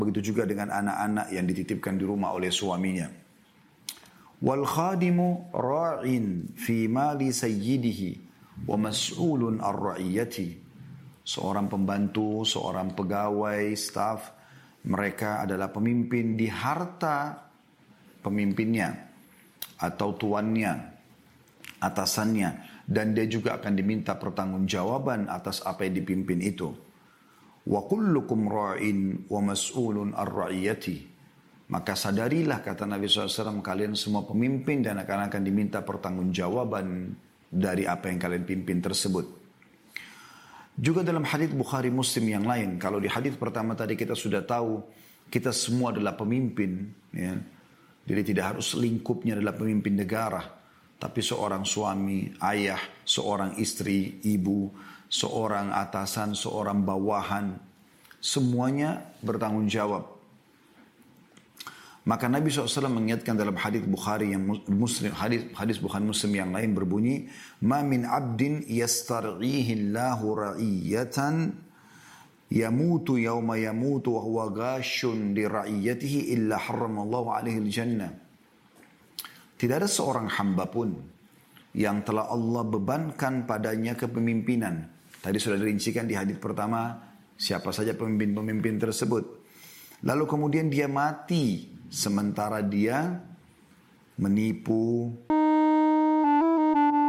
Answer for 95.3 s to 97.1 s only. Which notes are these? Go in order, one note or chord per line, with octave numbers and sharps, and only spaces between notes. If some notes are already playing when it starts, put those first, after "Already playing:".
Already playing: D#4
D4
E4
D#4
D4
D4